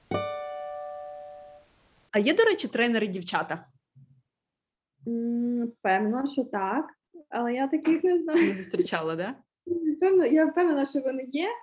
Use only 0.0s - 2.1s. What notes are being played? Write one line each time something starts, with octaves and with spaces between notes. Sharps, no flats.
D5 F#5